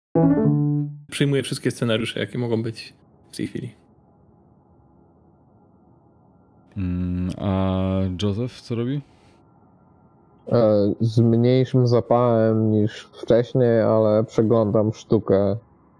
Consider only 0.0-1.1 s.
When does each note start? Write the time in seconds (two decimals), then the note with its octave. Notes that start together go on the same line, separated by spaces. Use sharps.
0.15 E3
0.23 C#4
0.30 D4
0.37 A3
0.44 D3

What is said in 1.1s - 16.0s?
przyjmuję wszystkie scenariusze, jakie mogą być w tej chwili. Mm, a Joseph co robi? E, Z mniejszym zapałem niż wcześniej, ale przeglądam sztukę.